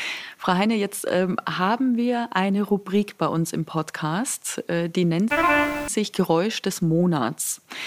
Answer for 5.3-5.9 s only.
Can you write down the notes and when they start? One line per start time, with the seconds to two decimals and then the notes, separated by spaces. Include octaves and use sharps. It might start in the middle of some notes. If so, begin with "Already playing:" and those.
5.31 D4
5.37 E4
5.43 F4
5.48 D4